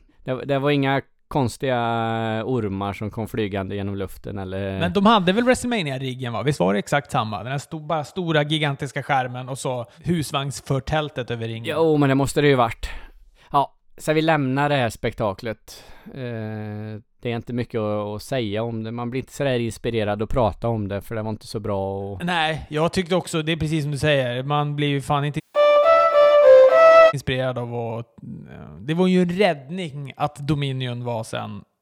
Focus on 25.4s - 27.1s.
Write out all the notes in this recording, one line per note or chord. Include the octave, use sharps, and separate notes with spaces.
D5
E5
D5
C5
E5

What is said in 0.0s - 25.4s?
Det, det var inga konstiga ormar som kom flygande genom luften eller... Men de hade väl WrestleMania-riggen va? Visst var det exakt samma? Den här sto bara stora gigantiska skärmen och så husvagnsförtältet över ringen. Jo, men det måste det ju varit. Ja, så vi lämnar det här spektaklet. Eh, det är inte mycket att, att säga om det. Man blir inte sådär inspirerad att prata om det, för det var inte så bra och... Nej, jag tyckte också, det är precis som du säger, man blir ju fan inte